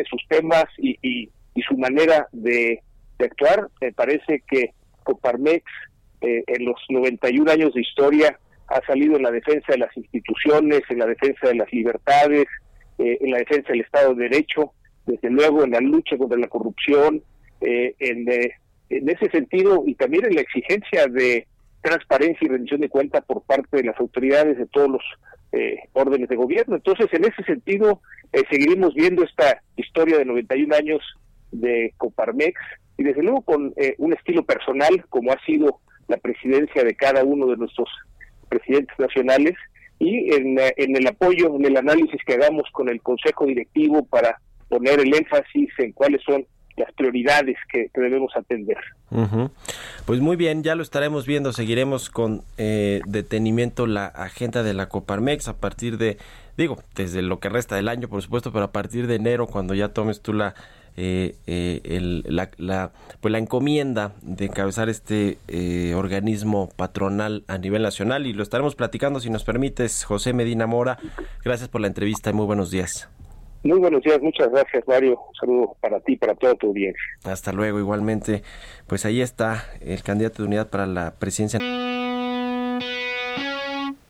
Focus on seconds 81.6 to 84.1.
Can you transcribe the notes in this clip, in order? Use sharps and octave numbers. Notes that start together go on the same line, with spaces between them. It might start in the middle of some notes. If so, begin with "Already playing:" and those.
Already playing: B3
B3
C#4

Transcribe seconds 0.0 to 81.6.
sus temas y, y, y su manera de, actuar. Me parece que Coparmex eh, en los 91 años de historia ha salido en la defensa de las instituciones, en la defensa de las libertades, eh, en la defensa del Estado de Derecho, desde luego en la lucha contra la corrupción, eh, en, eh, en ese sentido y también en la exigencia de transparencia y rendición de cuenta por parte de las autoridades de todos los eh, órdenes de gobierno. Entonces, en ese sentido, eh, seguiremos viendo esta historia de 91 años de Coparmex y desde luego con un estilo personal, como ha sido la presidencia de cada uno de nuestros presidentes nacionales, y en, eh, en el apoyo, en el análisis que hagamos con el Consejo Directivo para poner el énfasis en cuáles son las prioridades que, debemos atender. Ujú. Pues muy bien, ya lo estaremos viendo, seguiremos con eh, detenimiento la agenda de la Coparmex a partir de, digo, desde lo que resta del año, por supuesto, pero a partir de enero, cuando ya tomes tú la, eh, eh, el- la, la- pues la encomienda de encabezar este eh, organismo patronal a nivel nacional y lo estaremos platicando, si nos permites, José Medina Mora. Gracias por la entrevista y muy buenos días. Muy buenos días, muchas gracias Mario, un saludo para ti, para toda tu audiencia. Hasta luego, igualmente. Pues ahí está el candidato de unidad para la presidencia